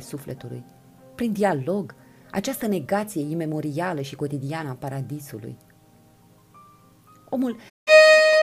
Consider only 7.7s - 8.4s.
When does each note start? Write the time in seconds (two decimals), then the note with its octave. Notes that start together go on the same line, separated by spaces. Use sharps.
7.88 D#5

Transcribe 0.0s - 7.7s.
sufletului. Prin dialog, această negație imemorială și cotidiană a paradisului. Omul